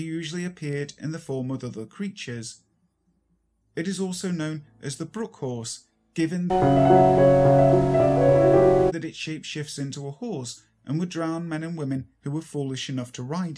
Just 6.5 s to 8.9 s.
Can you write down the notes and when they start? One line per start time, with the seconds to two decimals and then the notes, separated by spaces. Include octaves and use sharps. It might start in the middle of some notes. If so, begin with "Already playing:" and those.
Already playing: F#3 F#5
6.62 C#3
6.76 E5
6.85 F#5
6.90 F#3
6.95 E5
7.17 C#3 C#5
7.45 C#3
7.58 E5
7.73 F#3
7.94 E5
8.00 C#3 D5
8.16 B4
8.21 C#5
8.28 C#3
8.35 E4
8.42 F#4
8.53 F#3 G4
8.62 F#4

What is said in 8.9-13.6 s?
that it shapeshifts into a horse and would drown men and women who were foolish enough to ride